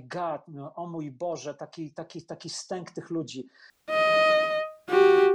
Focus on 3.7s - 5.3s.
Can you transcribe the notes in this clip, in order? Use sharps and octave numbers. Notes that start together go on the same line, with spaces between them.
D#5
F#4 G4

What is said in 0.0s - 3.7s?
God, no, o mój Boże, taki, taki, taki stęk tych ludzi.